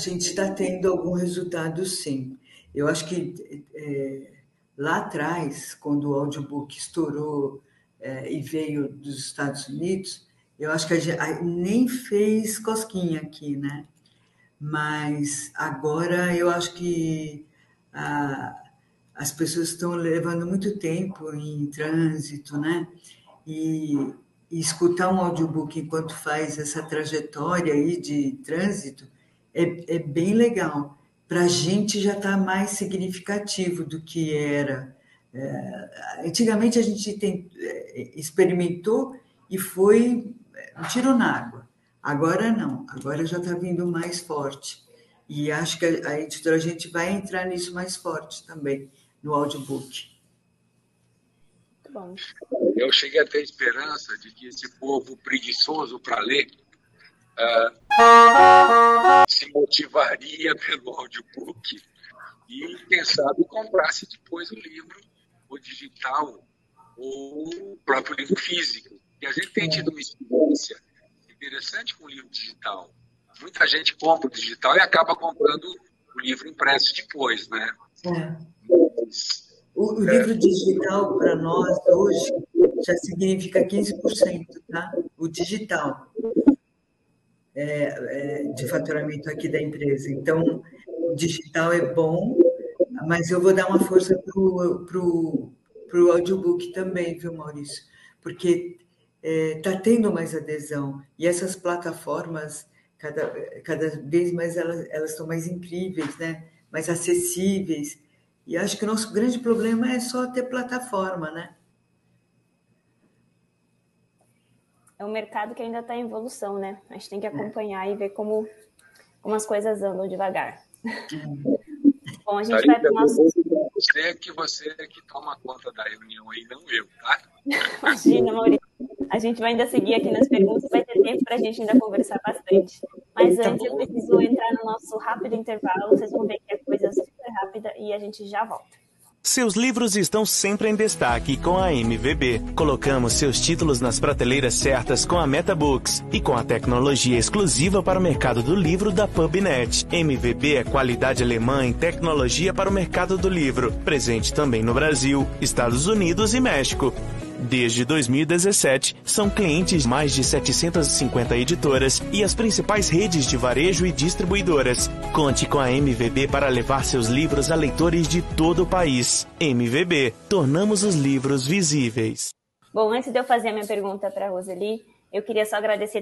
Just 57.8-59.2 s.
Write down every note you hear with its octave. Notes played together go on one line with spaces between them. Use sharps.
G#5
A#3 A#5
C#4 F#4
A#3
C#4 F#4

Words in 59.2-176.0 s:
se motivaria pelo audiobook e, quem sabe, comprasse depois o livro, o digital, ou o próprio livro físico. E a gente tem tido uma experiência interessante com o livro digital. Muita gente compra o digital e acaba comprando o livro impresso depois, né? É. Mas, o, o é... livro digital, para nós, hoje, já significa 15%, tá? O digital é, é, de faturamento aqui da empresa. Então, o digital é bom, mas eu vou dar uma força para o audiobook também, viu, Maurício? Porque está é, tá tendo mais adesão. E essas plataformas, cada, cada vez mais elas, elas estão mais incríveis, né? mais acessíveis. E acho que o nosso grande problema é só ter plataforma, né? É um mercado que ainda está em evolução, né? A gente tem que acompanhar é. e ver como, como as coisas andam devagar. Bom, a gente vai para o nosso. Você que você que toma conta da reunião aí, não eu, tá? Imagina, Maurício. A gente vai ainda seguir aqui nas perguntas, vai ter tempo para a gente ainda conversar bastante. Mas tá antes eu preciso entrar no nosso rápido intervalo, vocês vão ver que é coisa super rápida e a gente já volta. Seus livros estão sempre em destaque com a MVB. Colocamos seus títulos nas prateleiras certas com a MetaBooks e com a tecnologia exclusiva para o mercado do livro da PubNet. MVB é qualidade alemã em tecnologia para o mercado do livro, presente também no Brasil, Estados Unidos e México. Desde 2017, são clientes mais de 750 editoras e as principais redes de varejo e distribuidoras. Conte com a MVB para levar seus livros a leitores de todo o país. MVB, tornamos os livros visíveis. Bom, antes de eu fazer a minha pergunta para a Roseli, eu queria só agradecer